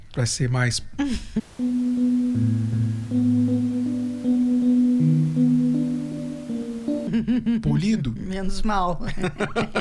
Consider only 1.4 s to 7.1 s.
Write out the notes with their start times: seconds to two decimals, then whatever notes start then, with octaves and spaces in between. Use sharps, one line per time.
1.59 B3
1.97 B3
2.35 A2
2.73 A2
3.11 B3
3.48 B3
3.86 D4
4.24 B3
4.62 B3
5.00 D#3
5.36 B3
5.74 D4
6.12 D4
6.49 A#3
6.88 D4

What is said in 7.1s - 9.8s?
polido. Menos mal.